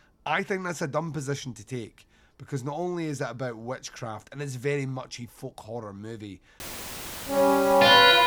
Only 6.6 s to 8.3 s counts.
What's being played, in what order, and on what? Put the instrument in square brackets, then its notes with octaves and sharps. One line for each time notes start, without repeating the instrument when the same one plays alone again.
[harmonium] G3 C#4
[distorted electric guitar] F4 [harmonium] B4